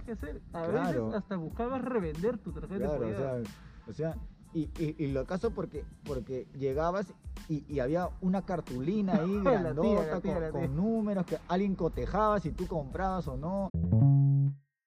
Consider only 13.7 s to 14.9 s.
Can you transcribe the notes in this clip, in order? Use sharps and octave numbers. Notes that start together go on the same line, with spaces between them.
E2
F2
A2
C#3